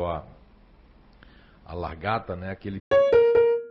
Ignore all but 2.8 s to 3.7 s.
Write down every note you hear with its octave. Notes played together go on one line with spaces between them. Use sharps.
C#5
A#4
A#4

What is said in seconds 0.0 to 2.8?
a a largata, né, aquele